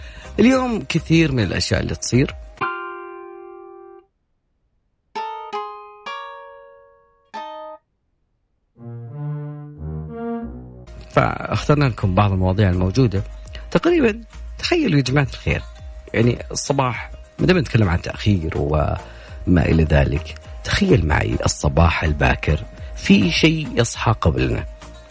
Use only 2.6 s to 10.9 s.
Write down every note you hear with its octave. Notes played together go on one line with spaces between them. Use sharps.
F4 G4 C6 F6
A4 A#4 D#5
G#4 C6
A#4 C#5 D6
D#4 D#5 A5
A#2
D3
D#2
A#3
B1